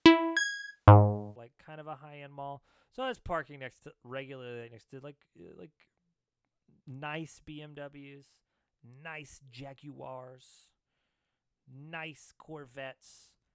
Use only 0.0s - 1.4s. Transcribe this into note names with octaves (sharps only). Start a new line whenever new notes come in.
E4
G#6
G#2